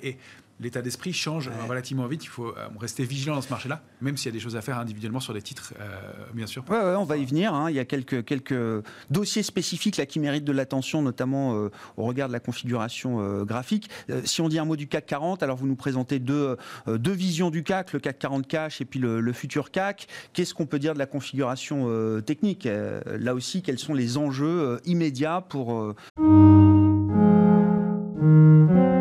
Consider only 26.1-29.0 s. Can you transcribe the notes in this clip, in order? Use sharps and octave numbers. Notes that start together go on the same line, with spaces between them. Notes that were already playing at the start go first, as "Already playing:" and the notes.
G2 D#4
F3 G#3
D#3
F#3 C4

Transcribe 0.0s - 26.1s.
Et l'état d'esprit change relativement vite. Il faut euh, rester vigilant dans ce marché-là, même s'il y a des choses à faire individuellement sur des titres, euh, bien sûr. Ouais, on va y venir. Hein. Il y a quelques, quelques dossiers spécifiques là qui méritent de l'attention, notamment euh, au regard de la configuration graphique. si on dit un mot du CAC 40, alors vous nous présentez deux, deux visions du CAC, le CAC 40 cash et puis le, le futur CAC. Qu'est-ce qu'on peut dire de la configuration technique? Là aussi, quels sont les enjeux immédiats pour